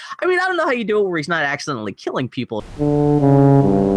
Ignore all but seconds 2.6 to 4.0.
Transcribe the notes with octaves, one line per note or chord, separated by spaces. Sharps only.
D3
C#3
G2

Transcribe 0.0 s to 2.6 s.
I mean, I don't know how you do it where he's not accidentally killing people